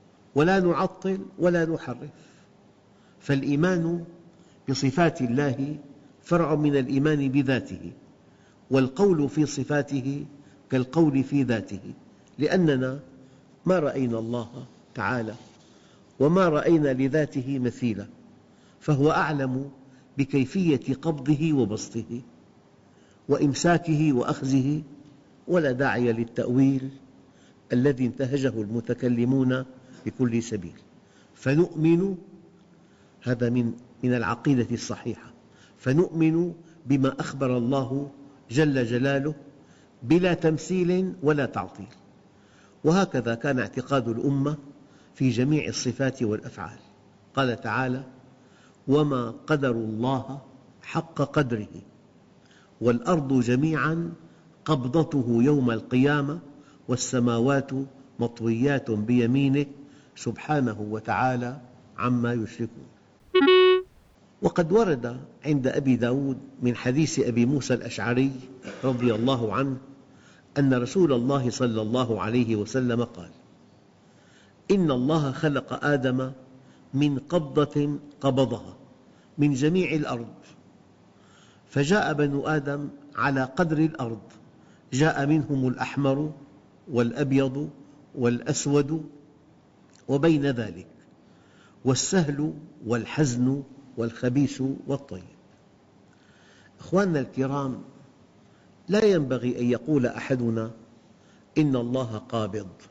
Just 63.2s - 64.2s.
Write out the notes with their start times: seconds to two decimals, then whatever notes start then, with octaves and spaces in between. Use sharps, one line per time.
63.35 F#4
63.41 C#4
63.47 F#4